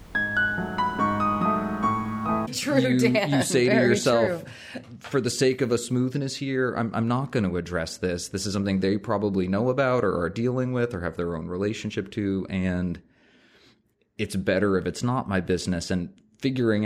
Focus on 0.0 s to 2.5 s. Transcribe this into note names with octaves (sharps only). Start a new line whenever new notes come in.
G#2 G#6
F#6
F#3 A3
B5
G#2 C#6
D#6
F#3 A3 D#6
A2 C#6
E3 A3 D#6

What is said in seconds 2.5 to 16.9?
true, you, Dan. You say very to yourself, true. for the sake of a smoothness here, I'm, I'm not going to address this. This is something they probably know about or are dealing with or have their own relationship to. And it's better if it's not my business and figuring